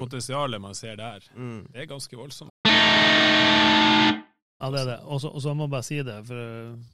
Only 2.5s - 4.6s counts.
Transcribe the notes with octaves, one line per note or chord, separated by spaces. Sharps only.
A3 D#4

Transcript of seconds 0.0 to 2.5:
potensialet man ser der, Mm. det er ganske voldsomt.